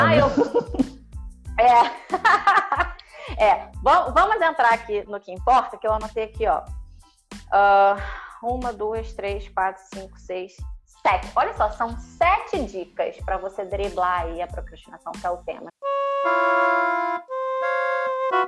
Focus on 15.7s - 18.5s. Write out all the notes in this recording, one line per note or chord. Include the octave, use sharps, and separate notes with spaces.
C#5
E4 F4 F5
C5
C#5 F5
F4 F#4 B4 E5